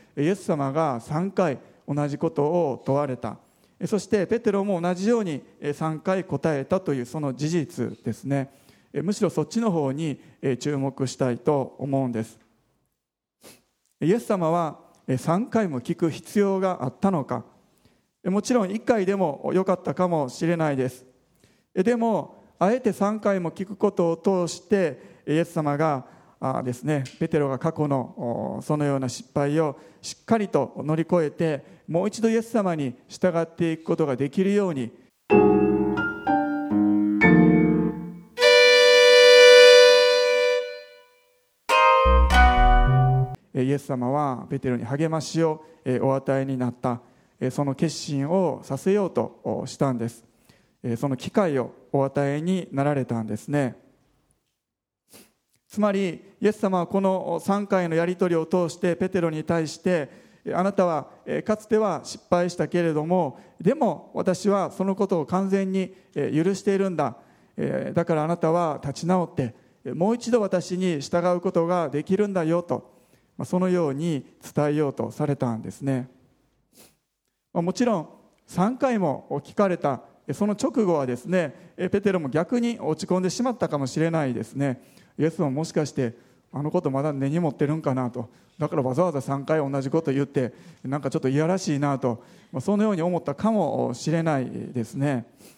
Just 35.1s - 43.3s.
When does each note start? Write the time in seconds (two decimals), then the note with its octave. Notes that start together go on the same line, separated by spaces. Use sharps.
35.30 C2 G#2 F#4 G#4 G#5 E7
35.97 F6
36.27 D4 G5
36.70 G#2
37.21 D#2 F3 A3 A6 C#7
38.38 B4 D5
41.69 A#4 C5 D#5
42.05 B1
42.30 B1 B3 F#4 D5
42.56 D#1
42.87 C3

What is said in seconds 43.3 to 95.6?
イエス様はペテロに励ましをお与えになった。その決心をさせようとしたんです。その機会をお与えになられたんですね。つまりイエス様はこの3回のやり取りを通してペテロに対して あなたはかつては失敗したけれどもでも私はそのことを完全に許しているんだ。だからあなたは立ち直ってもう一度私に従うことができるんだよとそのように伝えようとされたんですね。もちろん 3回も聞かれたその直後はですねペテロも逆に落ち込んでしまったかもしれないですね。イエスももしかしてあのことまだ根に持ってるんかなと。だからわざわざ3回同じこと言ってなんかちょっといやらしいなと、そのように思ったかもしれないですね。